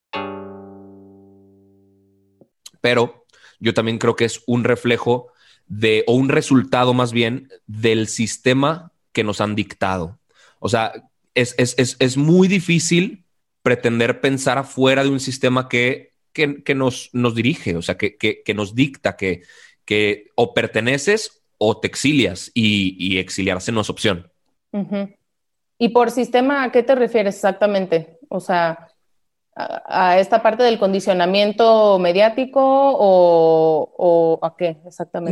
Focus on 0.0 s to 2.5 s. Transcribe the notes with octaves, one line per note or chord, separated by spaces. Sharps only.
G2 G3 G#4 C#5 A5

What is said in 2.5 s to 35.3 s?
pero yo también creo que es un reflejo de, o un resultado más bien, del sistema que nos han dictado. O sea, es, es, muy difícil pretender pensar afuera de un sistema que, que, nos, nos dirige, o sea, que, que nos dicta, que, que o perteneces o te exilias y, exiliarse no es opción. ¿Y por sistema a qué te refieres exactamente? O sea, a, esta parte del condicionamiento mediático o, o, a qué exactamente?